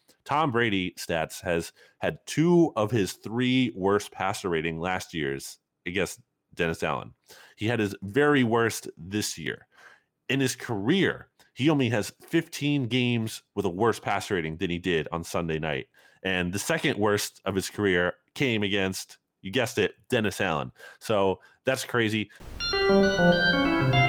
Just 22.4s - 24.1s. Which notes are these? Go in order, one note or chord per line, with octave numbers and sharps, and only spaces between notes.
F6
G4
G3
F#6
F3
G6
C#4
E4
C3
F5